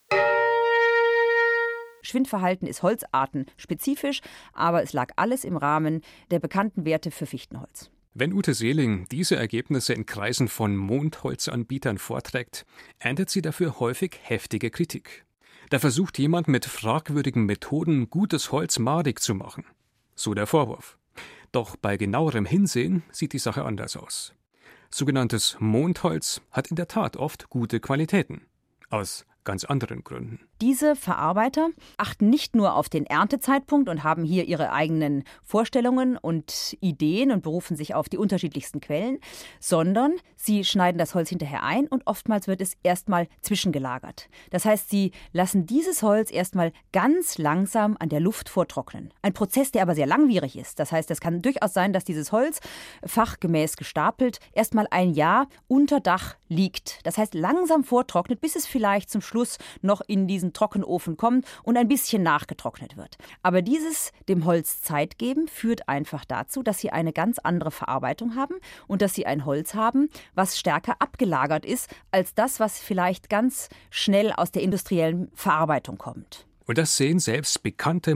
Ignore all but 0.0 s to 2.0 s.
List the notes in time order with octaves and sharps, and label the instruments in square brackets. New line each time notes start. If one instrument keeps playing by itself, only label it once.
[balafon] G4 D5 G#5 [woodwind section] A#4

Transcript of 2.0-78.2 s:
Schwindverhalten ist holzartenspezifisch, aber es lag alles im Rahmen der bekannten Werte für Fichtenholz. Wenn Ute Seeling diese Ergebnisse in Kreisen von Mondholzanbietern vorträgt, erntet sie dafür häufig heftige Kritik. Da versucht jemand mit fragwürdigen Methoden gutes Holz madig zu machen. So der Vorwurf. Doch bei genauerem Hinsehen sieht die Sache anders aus. Sogenanntes Mondholz hat in der Tat oft gute Qualitäten. Aus ganz anderen Gründen. Diese Verarbeiter achten nicht nur auf den Erntezeitpunkt und haben hier ihre eigenen Vorstellungen und Ideen und berufen sich auf die unterschiedlichsten Quellen, sondern sie schneiden das Holz hinterher ein und oftmals wird es erstmal zwischengelagert. Das heißt, sie lassen dieses Holz erstmal ganz langsam an der Luft vortrocknen. Ein Prozess, der aber sehr langwierig ist. Das heißt, es kann durchaus sein, dass dieses Holz fachgemäß gestapelt erstmal ein Jahr unter Dach liegt. Das heißt, langsam vortrocknet, bis es vielleicht zum Schluss noch in diesen Trockenofen kommt und ein bisschen nachgetrocknet wird. Aber dieses dem Holz Zeit geben führt einfach dazu, dass sie eine ganz andere Verarbeitung haben und dass sie ein Holz haben, was stärker abgelagert ist als das, was vielleicht ganz schnell aus der industriellen Verarbeitung kommt. Und das sehen selbst bekannte